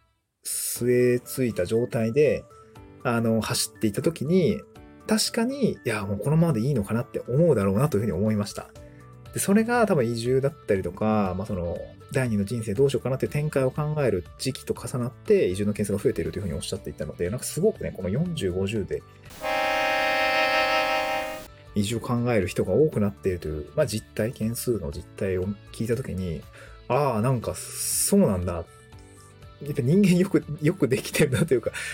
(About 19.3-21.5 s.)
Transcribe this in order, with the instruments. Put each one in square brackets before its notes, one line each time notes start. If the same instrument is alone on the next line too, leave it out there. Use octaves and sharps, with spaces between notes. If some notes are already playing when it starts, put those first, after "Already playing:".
[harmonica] C4 C#4 D#4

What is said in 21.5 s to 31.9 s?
移住を考える人が多くなっているという、まあ実態、件数の実態を聞いたときに、ああ、なんかそうなんだ。やっぱ人間よく、 よくできてるなというか、